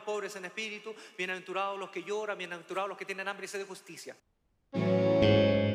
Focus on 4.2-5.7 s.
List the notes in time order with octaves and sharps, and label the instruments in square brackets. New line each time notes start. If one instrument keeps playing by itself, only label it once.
[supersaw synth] A2 E3 F#3 [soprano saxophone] C#4
[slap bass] G#2